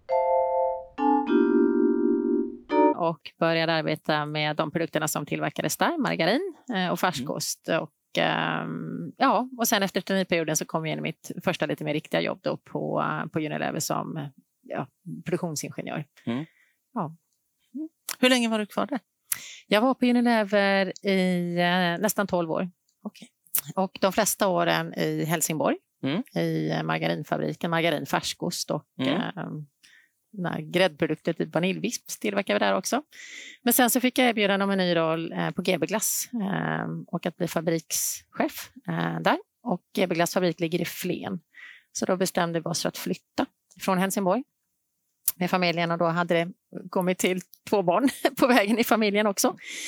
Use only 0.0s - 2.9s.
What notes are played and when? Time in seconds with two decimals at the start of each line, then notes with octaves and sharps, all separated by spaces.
0.09 C5 E5 F5 A5
0.98 C4 D4 A4 G#5 A5
1.27 A#3 B3 D4 E4 F4 G4
2.70 D4 D#4 F#4 A4 D5 A#5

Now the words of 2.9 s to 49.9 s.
och började arbeta med de produkterna som tillverkades där, margarin eh, och färskost. Och, ehm, ja, och sen efter traineeperioden så kom jag in i mitt första lite mer riktiga jobb då på, på Unilever som eh, ja, produktionsingenjör. Hur länge var du kvar där? Jag var på Unilever i eh, nästan 12 år. Okej. Och de flesta åren i Helsingborg, Mm. i eh, margarinfabriken, margarin, färskost och Mm. Gräddprodukter typ vaniljvisp tillverkar vi där också. Men sen så fick jag erbjudande om en ny roll eh, på GB Glass eh, och att bli fabrikschef eh, där. Och GB Glass fabrik ligger i Flen. Så då bestämde vi oss för att flytta från Helsingborg med familjen och då hade det kommit till två barn på vägen i familjen också.